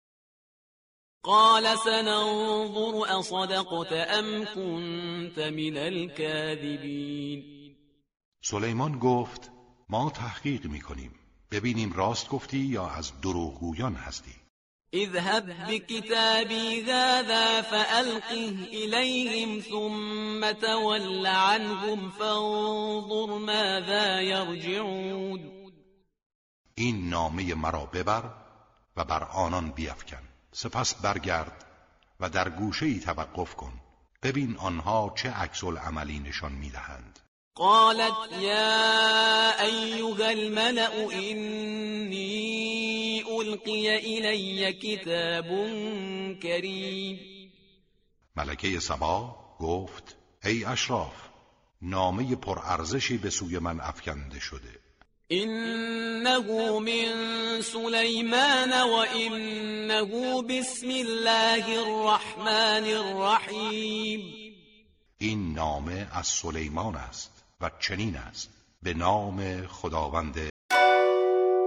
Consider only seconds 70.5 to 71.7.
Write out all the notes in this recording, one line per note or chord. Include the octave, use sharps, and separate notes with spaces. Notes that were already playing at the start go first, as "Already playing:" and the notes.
F#4 B4 D5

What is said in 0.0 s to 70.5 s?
قال سننظر اصدقت ام كنت من الكاذبین سلیمان گفت ما تحقیق می‌کنیم. ببینیم راست گفتی یا از دروغگویان هستی. اذهب بكتابي هذا فألقه إليهم ثم تول عنهم فانظر ماذا يرجعون این نامه مرا ببر و بر آنان بیفکن. سپس برگرد و در گوشه ای توقف کن. ببین آنها چه عکس عملی نشان می‌دهند. قالت يا أيها الملأ إني ألقي إلي كتاب كريم. ملکه سبا گفت ای اشراف نامه پرارزشی به سوی من افکنده شده. إنه من سليمان وإنه بسم الله الرحمن الرحیم. این نامه از سلیمان است. و چنین است به نام خداوند